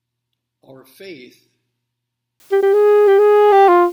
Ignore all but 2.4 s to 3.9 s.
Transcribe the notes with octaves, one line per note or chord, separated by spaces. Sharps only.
G4
G4
G#4
G4
G#4
G4
F4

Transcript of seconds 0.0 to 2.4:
our faith